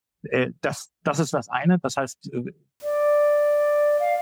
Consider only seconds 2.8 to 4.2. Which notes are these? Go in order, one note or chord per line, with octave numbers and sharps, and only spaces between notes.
D5
F5